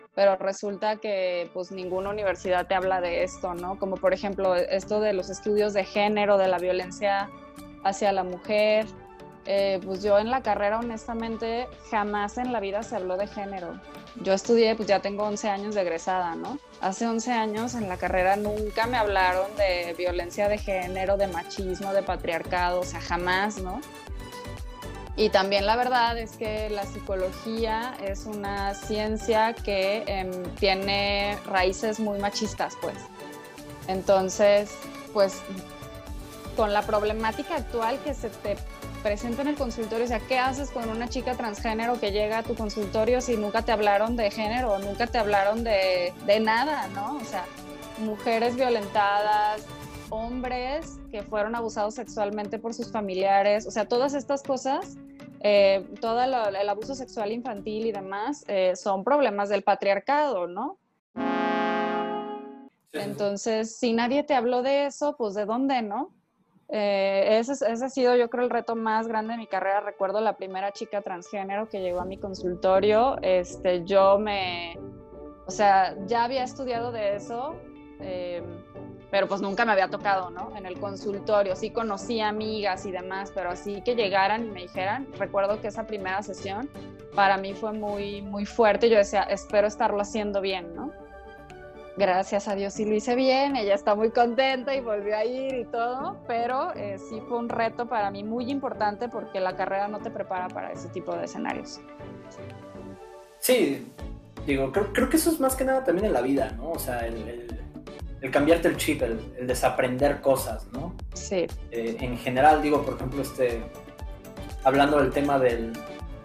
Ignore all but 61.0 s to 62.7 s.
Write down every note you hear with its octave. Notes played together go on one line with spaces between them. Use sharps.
F3 A3 B3 C#4 G#4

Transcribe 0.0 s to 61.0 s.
pero resulta que pues ninguna universidad te habla de esto, ¿no? Como por ejemplo esto de los estudios de género, de la violencia hacia la mujer. Eh, pues yo en la carrera honestamente jamás en la vida se habló de género. Yo estudié, pues ya tengo 11 años de egresada, ¿no? Hace 11 años en la carrera nunca me hablaron de violencia de género, de machismo, de patriarcado, o sea, jamás, ¿no? Y también la verdad es que la psicología es una ciencia que em, tiene raíces muy machistas, pues. Entonces, pues con la problemática actual que se te presenta en el consultorio, o sea, ¿qué haces con una chica transgénero que llega a tu consultorio si nunca te hablaron de género, nunca te hablaron de, de nada, ¿no? O sea, mujeres violentadas, hombres que fueron abusados sexualmente por sus familiares, o sea, todas estas cosas, eh, todo el abuso sexual infantil y demás, eh, son problemas del patriarcado, ¿no?